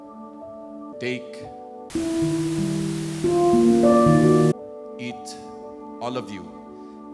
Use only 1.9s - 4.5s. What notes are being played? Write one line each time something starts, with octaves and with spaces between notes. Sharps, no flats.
E4
D#3
G3
F4
A#3
C#4
D5
D#3
F#4